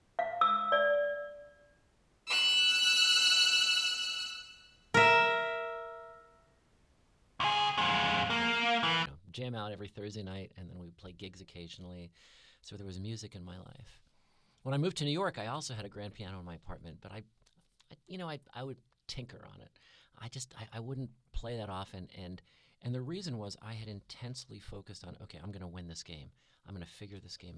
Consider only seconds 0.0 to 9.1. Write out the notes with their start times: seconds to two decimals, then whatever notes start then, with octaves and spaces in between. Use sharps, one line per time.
0.19 F5
0.41 E6
0.72 D5
2.27 E6 F#6
4.94 A#4 E5
7.40 C#2 G#4
7.78 F2 G#3
8.30 A#3
8.83 E3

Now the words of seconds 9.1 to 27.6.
know jam out every Thursday night, and then we would play gigs occasionally. So there was music in my life. When I moved to New York, I also had a grand piano in my apartment, but I, I you know, I I would tinker on it. I just I, I wouldn't play that often, and and the reason was I had intensely focused on okay, I'm going to win this game. I'm going to figure this game